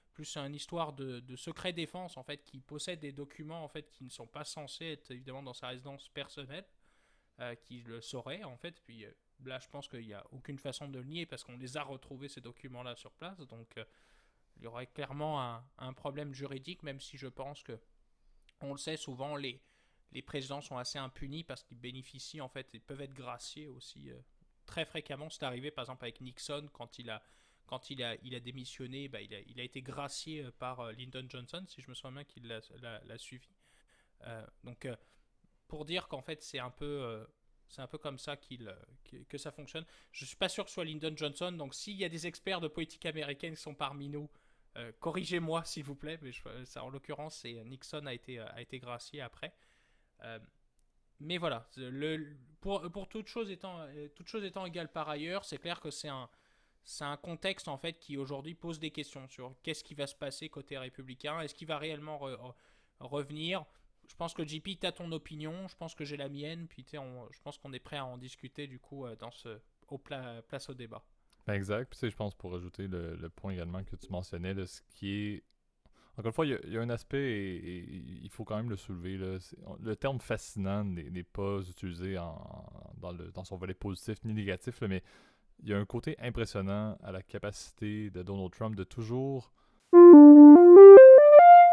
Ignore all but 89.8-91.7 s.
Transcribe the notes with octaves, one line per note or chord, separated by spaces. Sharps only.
F4
D4
D4
F4
G4
C5
D5
D5
F5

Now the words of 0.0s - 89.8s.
plus une histoire de, secret défense en fait qui possède des documents en fait qui ne sont pas censés être évidemment dans sa résidence personnelle euh, qui le saurait en fait puis euh, là je pense qu'il n'y a aucune façon de le nier parce qu'on les a retrouvés ces documents là sur place donc euh, il y aurait clairement un, problème juridique même si je pense que on le sait souvent les les présidents sont assez impunis parce qu'ils bénéficient en fait ils peuvent être graciés aussi très fréquemment c'est arrivé par exemple avec Nixon quand il a quand il a, il a démissionné, bah, il, a, il, a, été gracié euh, par euh, Lyndon Johnson, si je me souviens bien qu'il l'a suivi. Euh, donc, pour dire qu'en fait, c'est un peu. c'est un peu comme ça qu'il que ça fonctionne. Je suis pas sûr que ce soit Lyndon Johnson, donc s'il y a des experts de politique américaine qui sont parmi nous, corrigez-moi s'il vous plaît. Mais ça, en l'occurrence, Nixon a été, a été gracié après. Mais voilà, le, pour, pour toute, chose étant, toute chose étant égale par ailleurs, c'est clair que c'est un, contexte en fait qui aujourd'hui pose des questions sur qu'est-ce qui va se passer côté républicain, est-ce qu'il va réellement revenir? Je pense que JP, tu as ton opinion, je pense que j'ai la mienne, puis je pense qu'on est prêt à en discuter du coup euh, dans ce, au place au débat. Ben, exact. Puis je pense pour ajouter le, point également que tu mentionnais, ce qui est encore une fois, il y, a, un aspect, et, il faut quand même le soulever. le terme fascinant n'est pas utilisé dans, son volet positif ni négatif, mais il y a un côté impressionnant à la capacité de Donald Trump de toujours